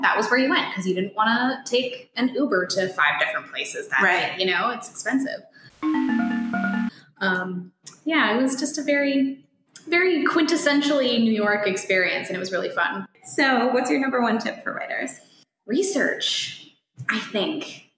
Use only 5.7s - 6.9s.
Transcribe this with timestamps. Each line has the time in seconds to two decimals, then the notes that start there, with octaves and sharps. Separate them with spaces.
5.83 D#4
5.94 C4
6.09 A#3
6.19 G3
6.30 A#3
6.54 G3
6.64 G3
6.73 A#3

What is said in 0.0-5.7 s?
that was where you went because you didn't want to take an Uber to five different places. That Right. day, you know it's expensive.